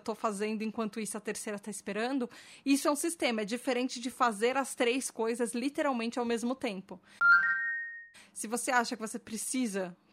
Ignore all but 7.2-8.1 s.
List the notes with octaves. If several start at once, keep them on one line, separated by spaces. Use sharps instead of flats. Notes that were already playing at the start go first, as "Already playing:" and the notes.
F6
G6
A#6